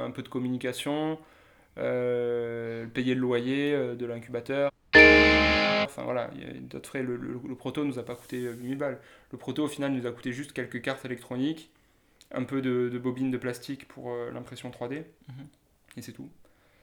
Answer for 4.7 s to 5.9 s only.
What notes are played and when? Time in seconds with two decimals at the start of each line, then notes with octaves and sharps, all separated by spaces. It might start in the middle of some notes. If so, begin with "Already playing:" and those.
4.95 D2 G#3 C4 D#4 G#4 A#4 A6 D7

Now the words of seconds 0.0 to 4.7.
un peu de communication, payer le loyer de l'incubateur.